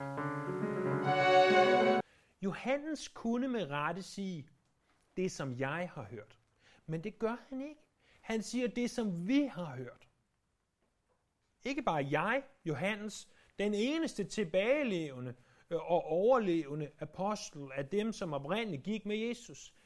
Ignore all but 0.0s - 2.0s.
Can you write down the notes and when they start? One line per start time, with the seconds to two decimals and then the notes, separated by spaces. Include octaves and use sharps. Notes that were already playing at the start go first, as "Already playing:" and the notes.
Already playing: C#3
0.17 D3
0.47 F#3
0.62 G#3
0.76 F#3
0.86 C#3
0.91 D3
1.06 D3 F#4 C#5 F#5
1.21 D3
1.50 G#3
1.65 B3
1.80 A3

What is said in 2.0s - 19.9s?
Johannes kunne med rette sige, det som jeg har hørt. Men det gør han ikke. Han siger det, som vi har hørt. Ikke bare jeg, Johannes, den eneste tilbagelevende øh, og overlevende apostel af dem, som oprindeligt gik med Jesus.